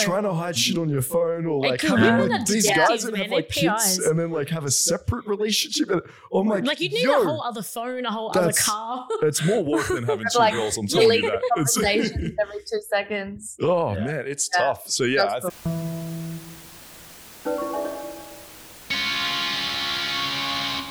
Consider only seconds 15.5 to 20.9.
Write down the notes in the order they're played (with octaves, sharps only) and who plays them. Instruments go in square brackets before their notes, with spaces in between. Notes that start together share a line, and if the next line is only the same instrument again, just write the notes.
[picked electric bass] E3
[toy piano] C#4 D#4 B4 D5
E4 D5 C#6
G#4 D5 E5 G#5
E4 C#5 D#5
[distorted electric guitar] C#4 F4